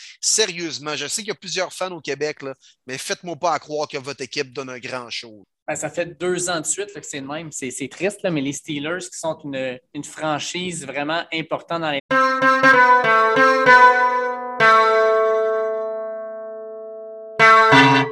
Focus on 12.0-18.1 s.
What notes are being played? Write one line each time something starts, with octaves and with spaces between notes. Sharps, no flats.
C4
C4
C4
B3
A3
C4
B3
A3
A3
C3